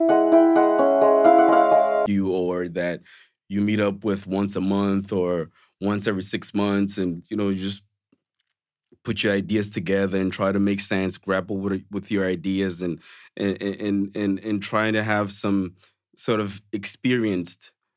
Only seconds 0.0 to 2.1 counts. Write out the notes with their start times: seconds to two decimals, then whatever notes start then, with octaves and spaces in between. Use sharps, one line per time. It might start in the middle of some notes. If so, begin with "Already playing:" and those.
Already playing: E4
0.09 G#3 F#5
0.32 E4 G5
0.55 G#3 F#5
0.79 C#4
1.01 G#3
1.24 E4 F5
1.38 F#5
1.48 G#3 F5
1.71 G#3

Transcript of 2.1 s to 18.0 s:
you or that you meet up with once a month or once every six months and you know you just put your ideas together and try to make sense, grapple with with your ideas, and and and and, and trying to have some sort of experienced